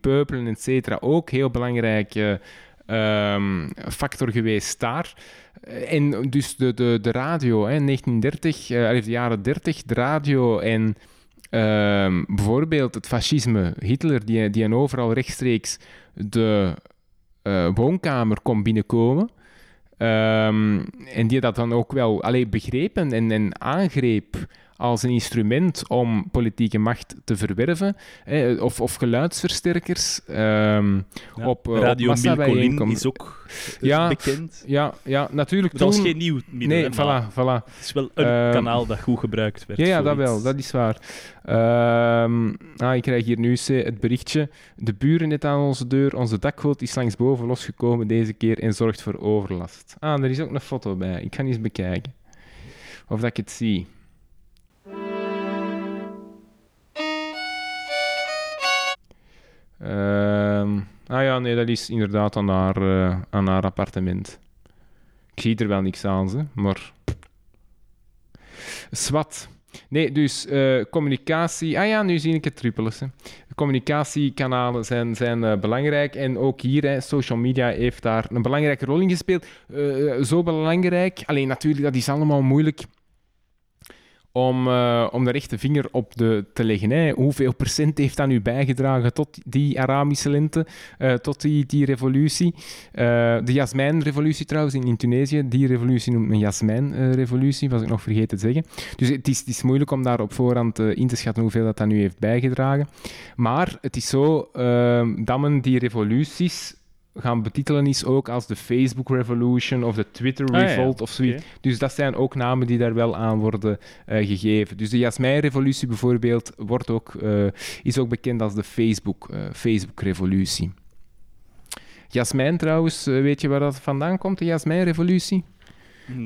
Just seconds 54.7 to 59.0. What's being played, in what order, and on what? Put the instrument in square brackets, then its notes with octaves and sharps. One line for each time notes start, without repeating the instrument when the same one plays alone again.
[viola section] G3 A3 E4
[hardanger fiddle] D#4
F#5
D5 F#5
D#5
C#5 F#5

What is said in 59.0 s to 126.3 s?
Ehm, ah ja, nee, dat is inderdaad aan haar, eh, aan haar appartement. Ik zie er wel niks aan, ze, maar... Swat. Nee, dus eh, communicatie... Ah ja, nu zie ik het trippelen. Communicatiekanalen zijn, zijn eh, belangrijk. En ook hier, hè, social media heeft daar een belangrijke rol in gespeeld. Zo belangrijk... Alleen natuurlijk, dat is allemaal moeilijk om, eh, om de rechte vinger op de, te leggen. Hè. Hoeveel procent heeft dat nu bijgedragen tot die Arabische lente, eh, tot die, die revolutie? Eh, de Jasmijnrevolutie trouwens in, in Tunesië, die revolutie noemt men Jasmijnrevolutie, was ik nog vergeten te zeggen. Dus het is, het is moeilijk om daar op voorhand in te schatten hoeveel dat, dat nu heeft bijgedragen. Maar het is zo dat men die revoluties gaan betitelen is ook als de Facebook Revolution of de Twitter Ah, ja. Revolt of zoiets. Dus dat zijn ook namen die daar wel aan worden eh, gegeven. Dus de Jasmijn-revolutie bijvoorbeeld wordt ook, eh, is ook bekend als de Facebook, eh, Facebook-revolutie. Jasmijn trouwens, weet je waar dat vandaan komt, de Jasmijn-revolutie? Nee.